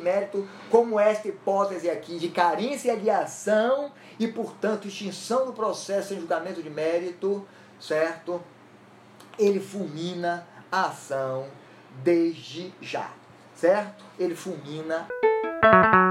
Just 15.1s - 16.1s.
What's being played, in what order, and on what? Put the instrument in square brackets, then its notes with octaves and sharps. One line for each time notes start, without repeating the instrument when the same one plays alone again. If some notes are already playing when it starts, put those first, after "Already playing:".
Already playing: [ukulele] B4
A4
E4
[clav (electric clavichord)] A3 [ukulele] E5
[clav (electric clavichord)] F#3
[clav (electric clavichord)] A3 [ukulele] A5
[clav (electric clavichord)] F#3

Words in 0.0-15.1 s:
mérito, como esta hipótese aqui de carência de ação e, portanto, extinção do processo em julgamento de mérito, certo? Ele fulmina a ação desde já, certo? Ele fulmina